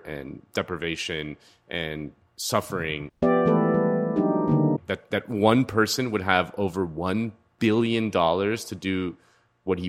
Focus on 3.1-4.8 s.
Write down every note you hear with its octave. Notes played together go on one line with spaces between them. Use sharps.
F3 B3 G4 D5 E5
E3 G#3 A3 B3 A4 B4
G3
F#3 D4 D#4 G4
D3 D#3 A#3